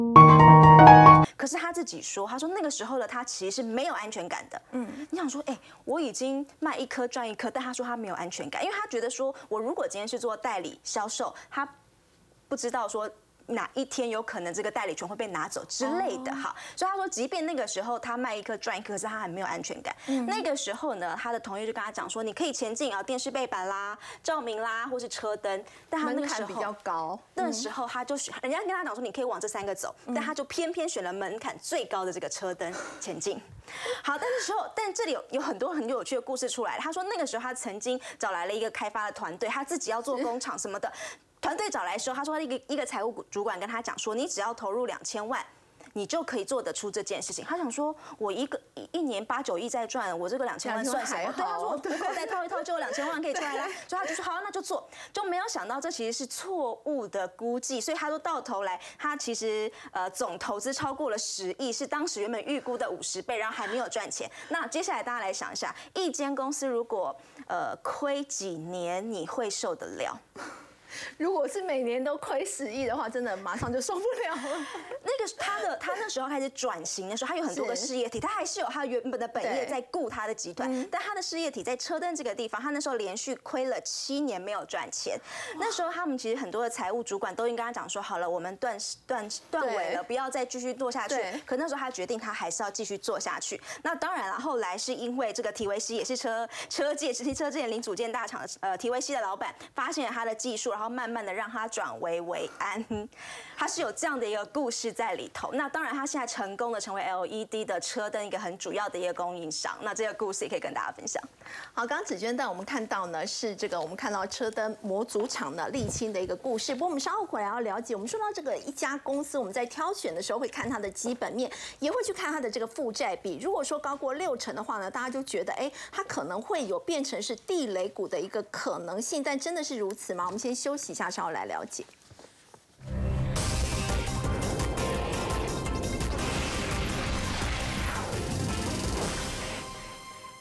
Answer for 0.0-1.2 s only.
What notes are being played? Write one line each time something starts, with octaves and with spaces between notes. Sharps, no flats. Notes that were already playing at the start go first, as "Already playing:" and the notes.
Already playing: A#3
D#3 C#6
C6
A#5
D#3
A#5
D#4 F#5
G#5
C#6